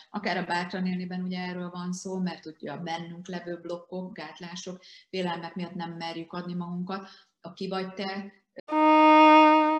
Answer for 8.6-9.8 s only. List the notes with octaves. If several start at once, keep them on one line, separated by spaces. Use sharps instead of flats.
D#4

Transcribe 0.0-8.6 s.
Akár a bátran élniben ugye erről van szó, mert ugye a bennünk levő blokkok, gátlások, félelmek miatt nem merjük adni magunkat, a ki vagy te